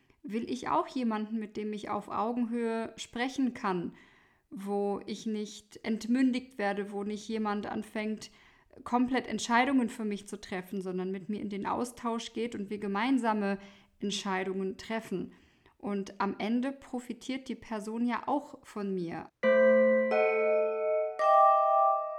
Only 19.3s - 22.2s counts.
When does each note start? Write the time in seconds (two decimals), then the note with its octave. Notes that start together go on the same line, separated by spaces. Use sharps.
19.43 A3 C5 B6
20.11 A4 D#5 F#5
21.19 D#5 E5 G5 D6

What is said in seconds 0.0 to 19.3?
will ich auch jemanden, mit dem ich auf Augenhöhe sprechen kann, wo ich nicht entmündigt werde, wo nicht jemand anfängt, komplett Entscheidungen für mich zu treffen, sondern mit mir in den Austausch geht und wir gemeinsame Entscheidungen treffen. Und am Ende profitiert die Person ja auch von mir.